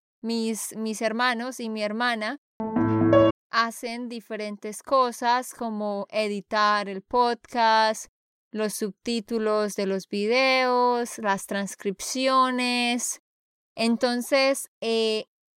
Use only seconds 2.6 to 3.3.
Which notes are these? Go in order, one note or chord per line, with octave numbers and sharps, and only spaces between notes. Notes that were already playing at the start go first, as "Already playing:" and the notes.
Already playing: A3
A2
A2
C#5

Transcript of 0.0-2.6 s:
mis mis hermanos y mi hermana